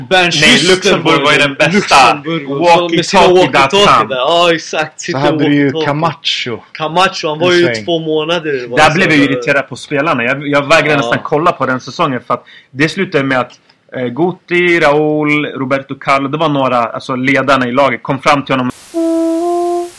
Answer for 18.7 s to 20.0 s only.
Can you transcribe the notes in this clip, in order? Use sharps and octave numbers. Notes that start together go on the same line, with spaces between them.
E4
F4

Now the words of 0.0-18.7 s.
Bernt Nej, Schuster Luxemburg var ju den bästa. Luxemburg och så med sina Walkie-talkie walkie-talkie that där. Ja exakt. Så hade du ju. Camacho. Camacho, han var ju två månader. Där blev jag ju irriterad på spelarna. Jag, jag vägrade Ja. nästan kolla på den säsongen för att det slutade med att Guti, Raúl, Roberto Carlo, det var några alltså ledarna i laget, kom fram till honom